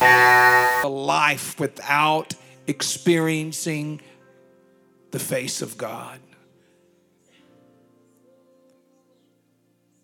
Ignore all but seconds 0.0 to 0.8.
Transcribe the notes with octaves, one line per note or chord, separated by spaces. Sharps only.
B2 A5 A#6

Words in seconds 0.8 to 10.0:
a life without experiencing the face of God.